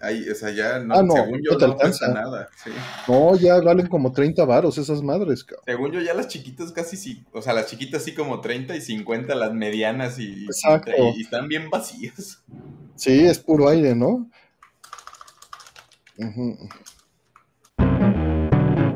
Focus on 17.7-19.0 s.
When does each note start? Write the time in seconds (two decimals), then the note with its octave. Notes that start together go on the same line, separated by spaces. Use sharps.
17.79 B1 F#2 C3
18.00 A#2 G3 G#3
18.15 D#2
18.52 E1 B2 D3 F#3
18.77 A2 C#3 E3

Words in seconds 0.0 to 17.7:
ahí, o sea, ya no, Ah, no, según yo no te no cuesta alcanza. nada. sí. No, ya valen como 30 varos esas madres, cabrón. Según yo, ya las chiquitas casi sí, o sea, las chiquitas sí como 30 y 50, las medianas y, Exacto. y, y están bien vacías. Sí, es puro aire, ¿no? Ujú.